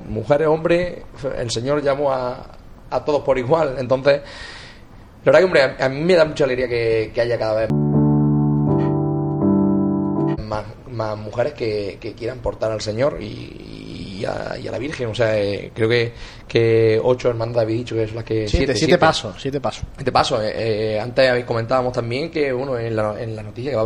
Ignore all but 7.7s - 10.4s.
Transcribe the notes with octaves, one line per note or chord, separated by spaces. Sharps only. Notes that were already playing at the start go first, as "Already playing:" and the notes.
Already playing: D2 D3 A3
D2 D3 A3
G2 D3 G3 E4
G2 D3 G3 E4
D3 G3 E4